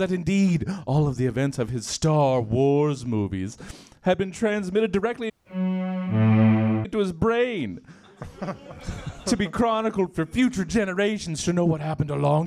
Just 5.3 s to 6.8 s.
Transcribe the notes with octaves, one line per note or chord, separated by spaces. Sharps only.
F#3
A2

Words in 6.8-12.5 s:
into his brain to be chronicled for future generations to know what happened a long